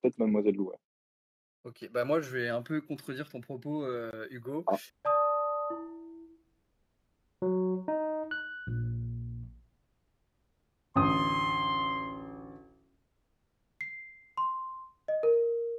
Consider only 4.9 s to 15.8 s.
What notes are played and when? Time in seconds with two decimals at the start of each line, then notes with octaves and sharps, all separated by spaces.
5.05 D5 A5 D#6
5.70 E4
7.42 F#3
7.88 D#4
8.31 F#6
8.67 A#1
10.96 A1 D2 C6 D#6
13.81 C7
14.37 C6
15.08 D#5
15.23 A#4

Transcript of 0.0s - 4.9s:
peut-être Mademoiselle Lou. Ouais. Ok, bah moi je vais un peu contredire ton propos, euh, Hugo, Ah.